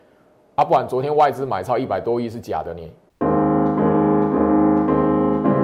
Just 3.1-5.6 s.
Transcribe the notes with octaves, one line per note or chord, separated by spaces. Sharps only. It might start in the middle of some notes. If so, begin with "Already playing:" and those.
D#2 D#3 G#3 C4
D#2 D#3 G#3 C4
D#2 D#3 G#3 C4
D#2 D#3 G#3 C4
C#3 E3 G3 C4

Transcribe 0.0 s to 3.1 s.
啊，不然昨天外资买超一百多亿是假的呢？